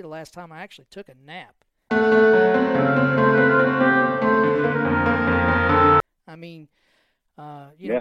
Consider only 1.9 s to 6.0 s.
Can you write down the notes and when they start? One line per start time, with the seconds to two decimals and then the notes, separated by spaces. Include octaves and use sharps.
1.91 A3 F#5
2.12 A3
2.33 F#3
2.54 C4
2.75 C#3 E5
2.85 F5
2.96 C4
3.17 A3 C5
3.33 C4 B4
3.49 F4
3.59 C4
3.64 F#4
3.80 C4 G4
4.02 C4
4.22 A3 C5
4.43 D3
4.59 B4
4.64 A#3
4.70 B4
4.74 A#4
4.85 F2
4.91 A#4
5.06 A#3
5.27 F2
5.48 F2
5.69 D3 A4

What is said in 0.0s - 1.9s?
the last time I actually took a nap.